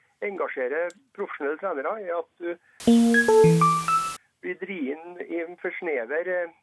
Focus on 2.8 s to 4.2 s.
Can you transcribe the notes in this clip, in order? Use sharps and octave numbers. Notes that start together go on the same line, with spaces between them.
A#3
G#6
A4
E3
D6
E6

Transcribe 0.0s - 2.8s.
engasjerer profesjonelle trenere, er at du